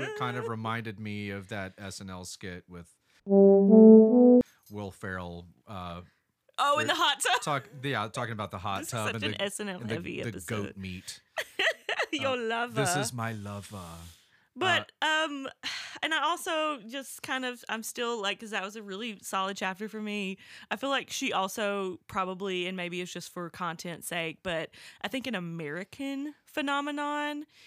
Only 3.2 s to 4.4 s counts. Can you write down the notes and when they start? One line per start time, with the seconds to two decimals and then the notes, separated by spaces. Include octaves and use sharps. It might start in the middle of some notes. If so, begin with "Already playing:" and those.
3.29 G3
3.70 A3
4.10 B3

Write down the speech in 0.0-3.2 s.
It kind of reminded me of that SNL skit with